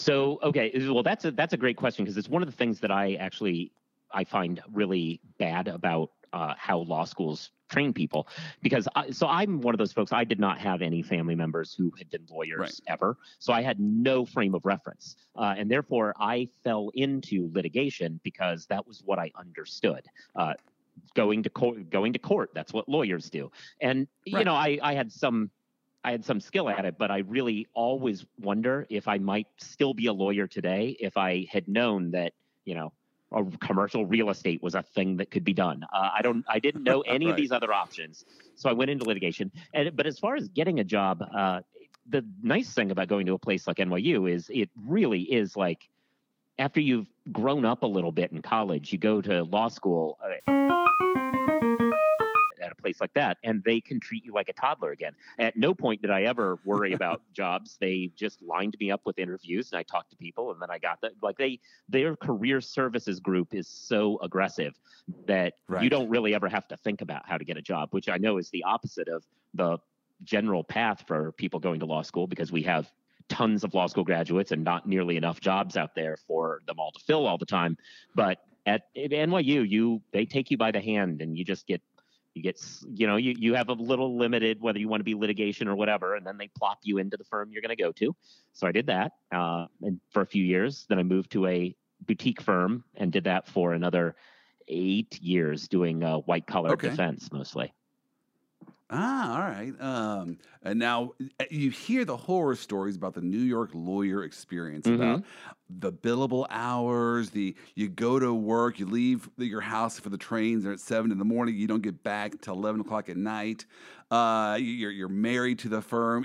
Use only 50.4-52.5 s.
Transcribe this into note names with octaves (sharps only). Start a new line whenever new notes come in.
C#4
F4
D#6
F#4
C4
C4
D#4
A#3
A#3
D#5
A4
D#6